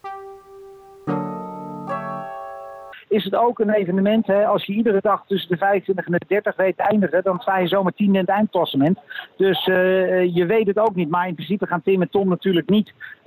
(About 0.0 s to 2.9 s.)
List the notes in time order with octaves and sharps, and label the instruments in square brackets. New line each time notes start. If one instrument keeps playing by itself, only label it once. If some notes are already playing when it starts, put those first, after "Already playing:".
[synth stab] G4
[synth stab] D3 F#3 A#3 [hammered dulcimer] A4 D#5
[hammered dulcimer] G4 C#5 E5